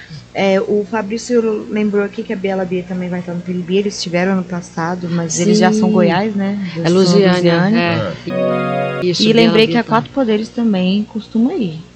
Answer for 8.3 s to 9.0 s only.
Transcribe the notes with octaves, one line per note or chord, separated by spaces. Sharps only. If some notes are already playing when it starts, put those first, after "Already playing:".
Already playing: C#3 F#3 B3 C#5 D#5 C#6 D#6
F5 F6